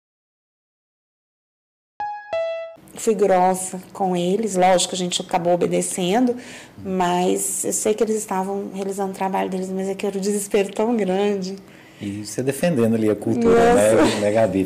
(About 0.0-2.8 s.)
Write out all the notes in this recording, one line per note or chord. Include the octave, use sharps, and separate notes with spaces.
G#5
E5